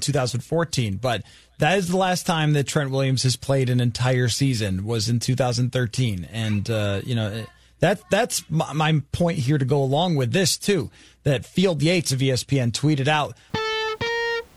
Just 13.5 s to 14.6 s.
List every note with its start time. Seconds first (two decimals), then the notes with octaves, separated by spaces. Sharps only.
13.55 A4
14.02 A#4